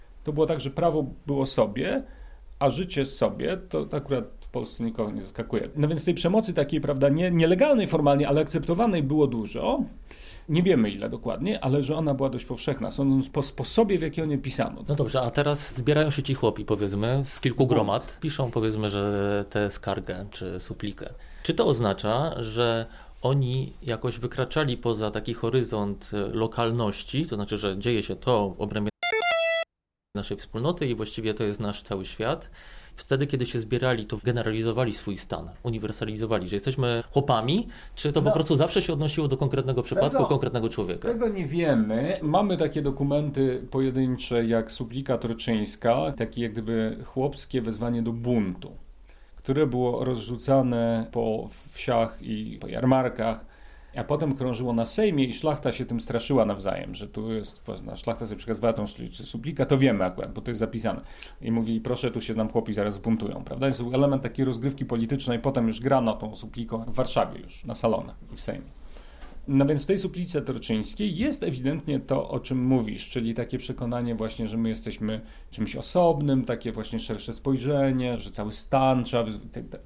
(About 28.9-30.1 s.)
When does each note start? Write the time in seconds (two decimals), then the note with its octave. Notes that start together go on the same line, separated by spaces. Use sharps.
29.03 F5
29.12 A4
29.22 F5
29.31 E5